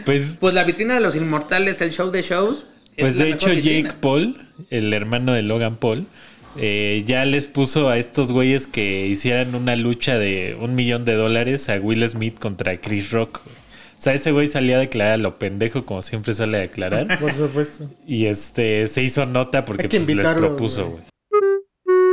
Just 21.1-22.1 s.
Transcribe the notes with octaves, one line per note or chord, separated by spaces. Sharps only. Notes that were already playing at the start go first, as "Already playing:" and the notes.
G#4
G4
F#4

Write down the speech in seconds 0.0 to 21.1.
Pues- Pues, la vitrina de los inmortales, el show de shows. es Pues de hecho vitrina. Jake Paul, el hermano de Logan Paul, eh, ya les puso a estos güeyes que hicieran una lucha de un millón de dólares a Will Smith contra Chris Rock. O sea, ese güey salía a declarar a lo pendejo, como siempre sale a declarar. Por supuesto. y este se hizo nota porque pues, les propuso, güey.